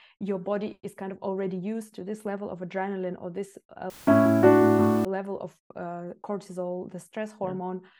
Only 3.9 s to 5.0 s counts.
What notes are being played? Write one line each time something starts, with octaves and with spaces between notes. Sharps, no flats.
A2 C#4 E4
A2
A2 D4 F#4
A2
A2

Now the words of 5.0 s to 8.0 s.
level of uh, cortisol the stress hormone